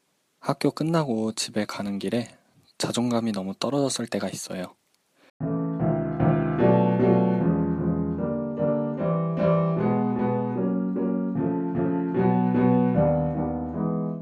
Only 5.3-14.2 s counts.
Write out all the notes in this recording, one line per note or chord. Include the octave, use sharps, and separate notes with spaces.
C#3 E3 A3
C#2 C3 D#3
C#2 C3 D#3
B2 F#3 A3 D4 F4
B2 F#3 A3 D4 F4
E2 C#3 F3 G#3
E2 C#3 F3 G#3
D3 G3 A#3 D4
D3 G3 A#3 D4
E3 G3 C4
E3 G3 C4
B2 G#3 B3
B2 G#3 B3
F#3 A#3 C#4
F#3 A#3 C#4
C#3 F3 A3
C#3 F3 A3
B2 F#3 B3
B2 F#3 B3
D#2 D#3 G3 B3 D4
D#2 D#3 G3 B3 D4
E3 G#3 B3 D#4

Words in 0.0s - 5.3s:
학교 끝나고 집에 가는 길에 자존감이 너무 떨어졌을 때가 있어요.